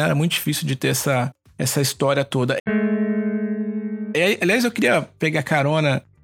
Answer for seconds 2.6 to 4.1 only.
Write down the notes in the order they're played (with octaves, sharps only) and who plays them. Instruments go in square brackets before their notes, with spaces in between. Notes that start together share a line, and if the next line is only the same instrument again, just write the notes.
[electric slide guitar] G#3 A3